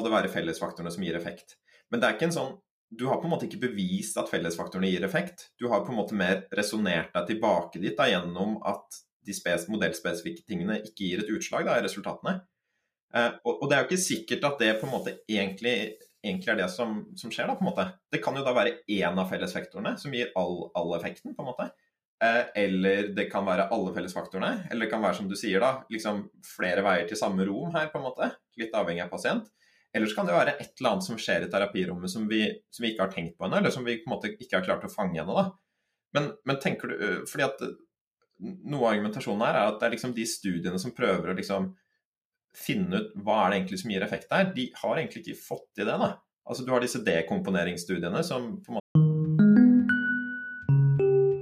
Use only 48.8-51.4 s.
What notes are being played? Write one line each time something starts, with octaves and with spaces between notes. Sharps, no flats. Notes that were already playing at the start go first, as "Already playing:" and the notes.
D#3
G#3
B3
F#6
C#3
G4